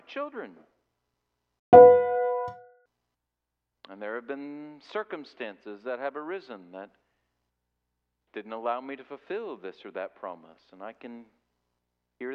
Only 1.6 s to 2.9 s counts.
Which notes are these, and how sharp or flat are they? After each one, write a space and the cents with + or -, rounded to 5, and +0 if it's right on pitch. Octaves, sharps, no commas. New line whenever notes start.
B4 +0 F#5 -40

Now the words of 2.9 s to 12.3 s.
And there have been circumstances that have arisen that didn't allow me to fulfill this or that promise. And I can hear